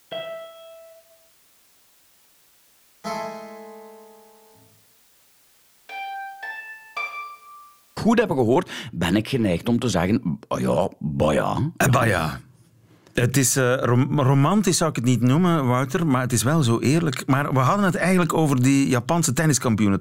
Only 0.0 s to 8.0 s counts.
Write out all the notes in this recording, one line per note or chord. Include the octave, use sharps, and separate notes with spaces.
E5
G#3 A3 E4 A4 C6 D#6
G5
A5
D6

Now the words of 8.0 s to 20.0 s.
goed hebben gehoord, ben ik geneigd om te zeggen, oh ja, Baja. Baja. Het is uh, rom romantisch, zou ik het niet noemen, Wouter, maar het is wel zo eerlijk. Maar we hadden het eigenlijk over die Japanse tenniskampioenen,